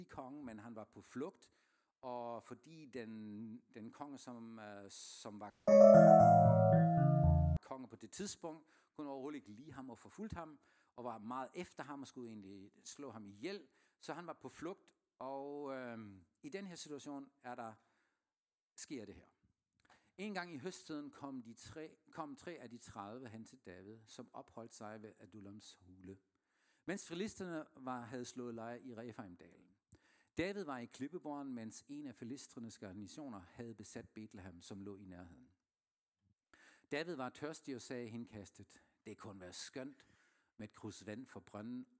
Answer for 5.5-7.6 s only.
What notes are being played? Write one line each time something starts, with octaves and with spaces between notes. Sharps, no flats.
G#3 C#5 D#5
D5 E5
E3 D#5 F5
E5 F#5
A2 D#5 F5
A2
E3
C#3
E2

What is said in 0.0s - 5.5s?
konge, men han var på flugt. Og fordi den, den konge, som, øh, som var